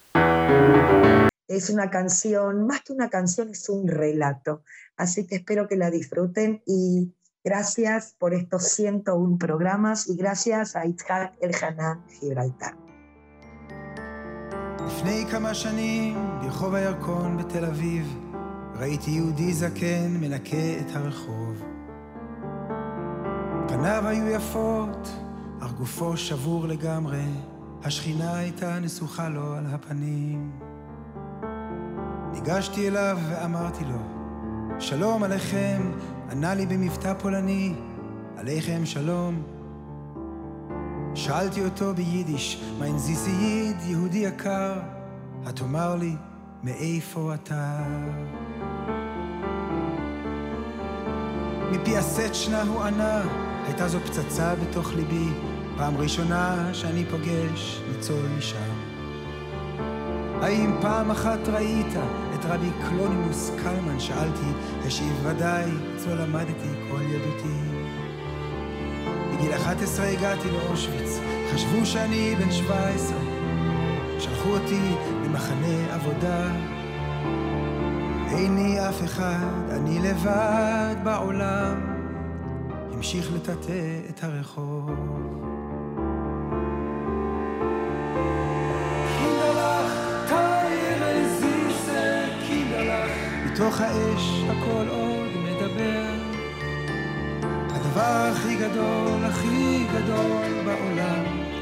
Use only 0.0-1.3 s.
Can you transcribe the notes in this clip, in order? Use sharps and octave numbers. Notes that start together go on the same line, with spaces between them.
E2 E3
C#3
D3
D#3
E2 E3
G2 G3
A2 A3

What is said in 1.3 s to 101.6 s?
Es una canción, más que una canción, es un relato. Así que espero que la disfruten y gracias por estos 101 programas y gracias a Itzhak El Hanan Gibraltar. לפני כמה שנים, ברחוב הירקון בתל אביב, ראיתי יהודי זקן מנקה את הרחוב. פניו היו יפות, אך גופו שבור לגמרי, השכינה הייתה נסוכה לו על הפנים. ניגשתי אליו ואמרתי לו, שלום עליכם, ענה לי במבטא פולני, עליכם שלום. שאלתי אותו ביידיש, מה אין זיסייד, יהודי יקר, התאמר לי, מאיפה אתה? מפי הסצ'נה הוא ענה, הייתה זו פצצה בתוך ליבי, פעם ראשונה שאני פוגש ניצול משם. האם פעם אחת ראית את רבי קלונימוס קלמן? שאלתי, השיב ודאי, אצלו למדתי כל ילדותי. בגיל 11 הגעתי לאושוויץ, חשבו שאני בן 17. שלחו אותי למחנה עבודה. איני אף אחד, אני לבד בעולם. המשיך לטאטא את הרחוב. מתוך האש הכל עוד מדבר. הדבר הכי גדול, הכי גדול בעולם,